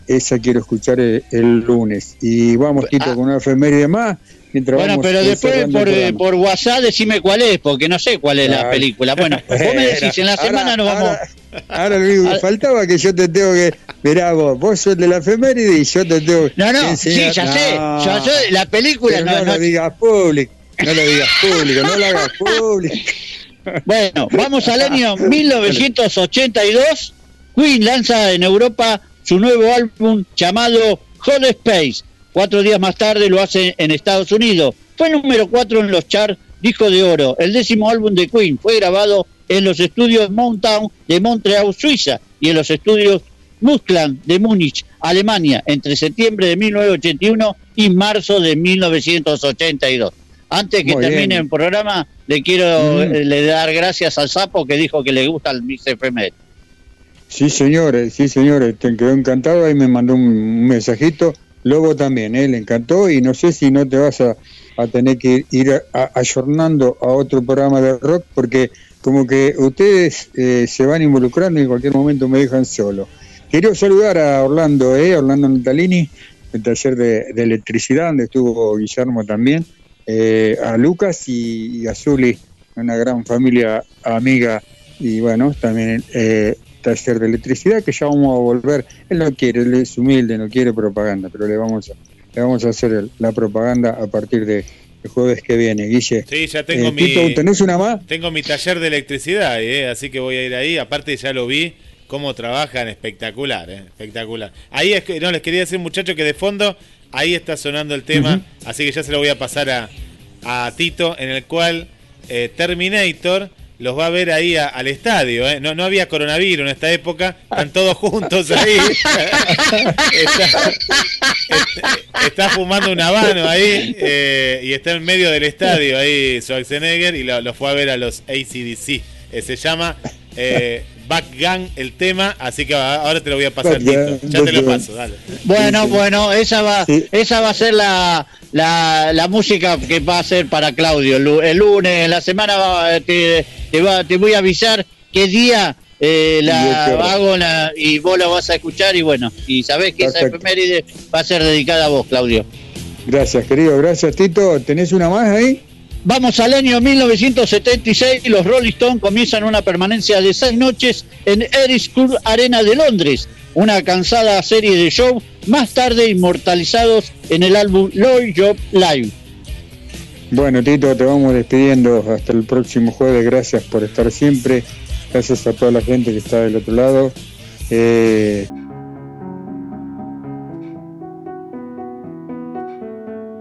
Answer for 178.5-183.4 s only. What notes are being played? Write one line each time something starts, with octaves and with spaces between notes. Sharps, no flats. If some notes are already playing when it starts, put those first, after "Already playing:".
Already playing: C#2
C#3
C#3
F#3
C#2
C#2
C#2
C#3
E3
E3
F#4
F#4
B3
F#4
E3
B3
F#4
A3
A3